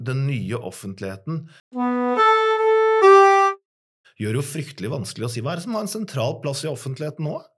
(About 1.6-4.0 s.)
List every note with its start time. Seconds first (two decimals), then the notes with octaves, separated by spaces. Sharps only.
1.75 B3
2.17 A4
2.59 A4
3.02 G4